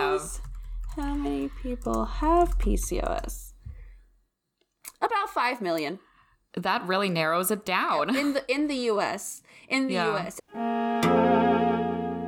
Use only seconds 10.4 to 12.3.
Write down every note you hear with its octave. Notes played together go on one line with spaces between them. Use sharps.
A#3 G#4
F2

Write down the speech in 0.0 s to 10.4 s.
have How many people have PCOS? About 5 million. That really narrows it down. In the in the US, in the yeah. US,